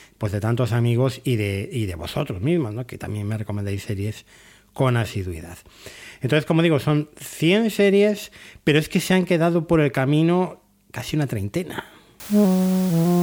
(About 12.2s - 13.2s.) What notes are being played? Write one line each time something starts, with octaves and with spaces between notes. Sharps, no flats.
G#3
F#3
E3
F3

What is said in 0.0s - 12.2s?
pues de tantos amigos y de, y de vosotros mismos, ¿no? que también me recomendáis series con asiduidad. Entonces, como digo, son 100 series, pero es que se han quedado por el camino casi una treintena.